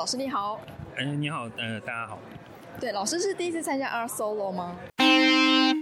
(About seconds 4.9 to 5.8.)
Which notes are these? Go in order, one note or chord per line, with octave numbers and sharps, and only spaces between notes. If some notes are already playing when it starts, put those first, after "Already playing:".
C4 D#4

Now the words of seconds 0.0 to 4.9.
老师你好，哎、呃，你好，呃，大家好。对，老师是第一次参加 Art Solo 吗？